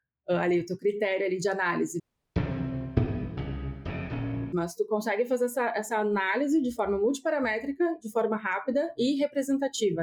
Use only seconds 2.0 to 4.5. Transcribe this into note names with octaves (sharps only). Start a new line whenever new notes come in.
C#2 C3 E3 C4
B1 G2 E3 B3
C2 C#3
F#1 F2 A2 C#3
D1 A#1 A#2 C#4